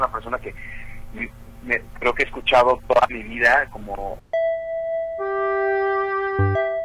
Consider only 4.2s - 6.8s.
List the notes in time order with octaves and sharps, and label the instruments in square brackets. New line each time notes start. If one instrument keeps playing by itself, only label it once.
[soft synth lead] E5
[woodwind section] G4
[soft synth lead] G2
E5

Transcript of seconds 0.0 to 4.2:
una persona que me- creo que he escuchado toda mi vida como,